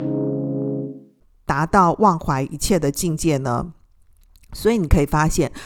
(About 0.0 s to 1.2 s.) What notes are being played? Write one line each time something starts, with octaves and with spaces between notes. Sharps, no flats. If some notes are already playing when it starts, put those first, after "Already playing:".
Already playing: C#3 E3 G#3 C4 D#4